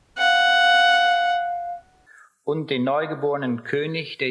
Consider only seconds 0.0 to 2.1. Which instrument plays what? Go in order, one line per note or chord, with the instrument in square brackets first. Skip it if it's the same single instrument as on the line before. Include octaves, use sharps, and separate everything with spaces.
[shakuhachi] F5 [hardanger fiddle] F#5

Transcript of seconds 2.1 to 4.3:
und den neugeborenen König der